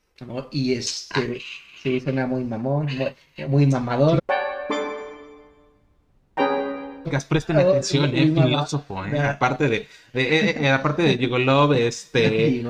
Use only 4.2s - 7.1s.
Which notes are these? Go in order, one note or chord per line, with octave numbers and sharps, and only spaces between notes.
C#5 D5 F#5 G5 A5
D4 A4 C6 D6
C#4 G#4 B4 C#5 G5 A#5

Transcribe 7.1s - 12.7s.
Chicas, presten oh, atención, eh, filósofo, eh, aparte de, de eh, aparte de Gigolov, este,